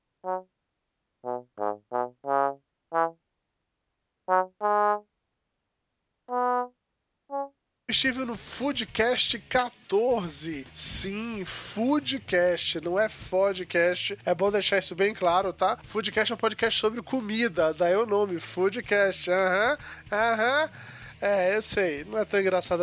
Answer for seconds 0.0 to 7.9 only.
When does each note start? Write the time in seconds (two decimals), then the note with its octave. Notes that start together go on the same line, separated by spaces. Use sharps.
0.25 F#3
1.25 B2
1.59 G#2
1.92 B2
2.27 C#3
2.94 E3
4.29 F#3
4.62 G#3
6.30 B3
7.32 C#4